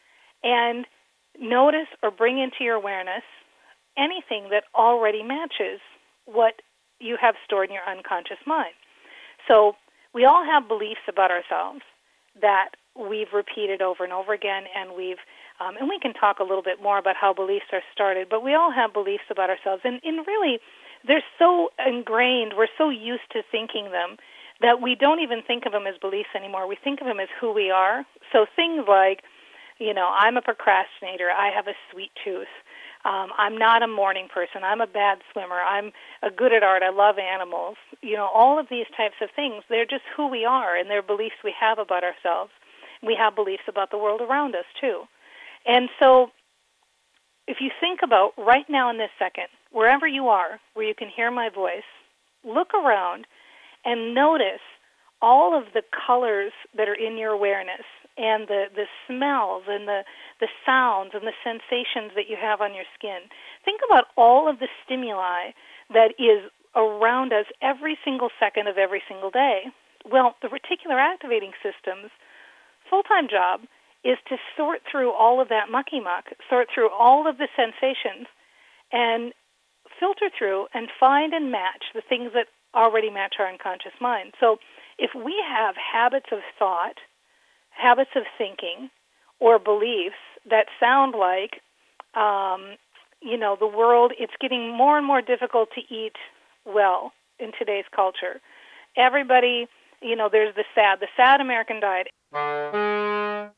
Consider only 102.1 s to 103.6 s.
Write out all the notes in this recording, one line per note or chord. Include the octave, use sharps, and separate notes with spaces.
D3
G#3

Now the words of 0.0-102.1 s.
and notice or bring into your awareness anything that already matches what you have stored in your unconscious mind. So we all have beliefs about ourselves that we've repeated over and over again and we've um, and we can talk a little bit more about how beliefs are started, but we all have beliefs about ourselves. And, and really, they're so ingrained, we're so used to thinking them that we don't even think of them as beliefs anymore. We think of them as who we are. So things like, you know, I'm a procrastinator, I have a sweet tooth. Um, I'm not a morning person. I'm a bad swimmer. I'm a good at art. I love animals. You know, all of these types of things, they're just who we are and they're beliefs we have about ourselves. We have beliefs about the world around us, too. And so, if you think about right now in this second, wherever you are, where you can hear my voice, look around and notice all of the colors that are in your awareness and the, the smells and the, the sounds and the sensations that you have on your skin. Think about all of the stimuli that is around us every single second of every single day. Well, the reticular activating system's full time job is to sort through all of that mucky muck, sort through all of the sensations, and filter through and find and match the things that already match our unconscious mind. So if we have habits of thought, habits of thinking, or beliefs that sound like, um, you know, the world, it's getting more and more difficult to eat well in today's culture. Everybody you know, there's the sad, the sad American diet.